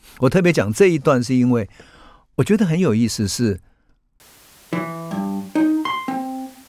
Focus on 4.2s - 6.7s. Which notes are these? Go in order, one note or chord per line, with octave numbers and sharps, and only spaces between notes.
E3
G2
D#4
C6
C4